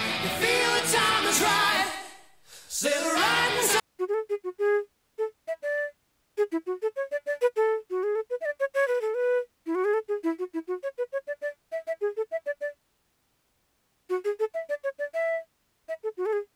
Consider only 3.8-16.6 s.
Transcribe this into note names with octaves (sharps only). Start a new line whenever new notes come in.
F#4
G#4
A4
G#4
F#4
G#4
A4
E5
D5
G#4
E4
F#4
A4
C#5
D5
D5
B4
A4
F#4
G#4
A4
B4
E5
D5
C#5
C#5
B4
A4
B4
E4
F#4
G#4
A4
G#4
E4
F#4
E4
F#4
C#5
B4
C#5
D5
D5
E5
E5
G#4
A4
E5
D5
D5
F#4
G#4
A4
E5
D5
C#5
D5
E5
E5
A4
F#4
A4
G#4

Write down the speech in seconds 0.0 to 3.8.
You feel the time is right, say the writing's